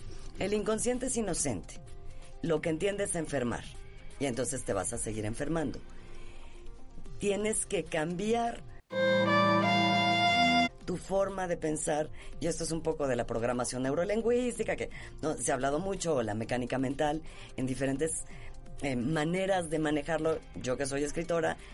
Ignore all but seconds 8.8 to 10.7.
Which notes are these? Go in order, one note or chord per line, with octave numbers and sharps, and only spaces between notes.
A2 E3 G3 C5
D5
F5
E2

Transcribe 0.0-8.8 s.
El inconsciente es inocente. Lo que entiende es enfermar. Y entonces te vas a seguir enfermando. Tienes que cambiar